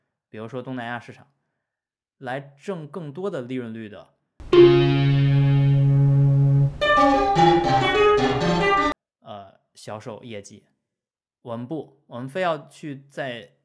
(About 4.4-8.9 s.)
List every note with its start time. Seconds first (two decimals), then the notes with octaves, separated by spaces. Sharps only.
4.53 C#3 F4
6.81 D5
6.97 C4
7.14 G4
7.35 D#3
7.64 B2
7.81 F#4
7.94 G#4
8.17 A#2
8.41 E3
8.61 G4
8.77 D4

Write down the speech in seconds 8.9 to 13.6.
呃销售业绩。我们不，我们非要去在。